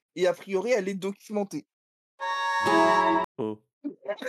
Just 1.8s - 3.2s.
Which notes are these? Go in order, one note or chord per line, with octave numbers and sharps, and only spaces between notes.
C#5 A#5
F#3 E4 G#4 A#5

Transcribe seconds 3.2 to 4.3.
Oh.